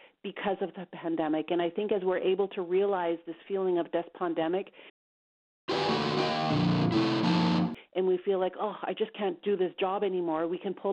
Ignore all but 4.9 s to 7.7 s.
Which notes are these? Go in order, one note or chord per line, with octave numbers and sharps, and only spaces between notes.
F4 G4 G#4 B4 D5 G#5
A3 A#3 F#4
A#3 D#5 G5
F2 A#2 D3
C3 A3 E4
F3 A#3 D#4 A5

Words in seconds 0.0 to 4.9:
because of the pandemic. And I think as we're able to realize this feeling of despondemic